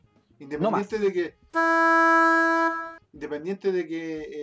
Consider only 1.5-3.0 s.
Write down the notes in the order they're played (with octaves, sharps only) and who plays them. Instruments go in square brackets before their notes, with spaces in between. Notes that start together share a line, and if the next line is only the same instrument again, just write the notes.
[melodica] E4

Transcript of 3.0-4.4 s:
independiente de que